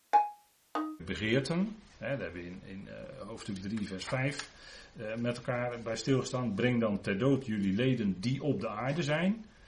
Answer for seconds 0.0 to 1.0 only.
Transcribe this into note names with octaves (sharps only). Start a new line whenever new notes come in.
G#5
D#4